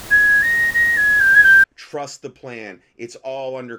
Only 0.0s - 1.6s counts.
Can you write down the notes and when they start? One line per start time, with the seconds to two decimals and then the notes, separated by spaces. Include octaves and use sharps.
0.11 G#6
0.43 A#6
0.74 A#6
0.97 G#6
1.20 G6
1.35 G#6
1.44 G6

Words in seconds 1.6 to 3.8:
trust the plan. It's all under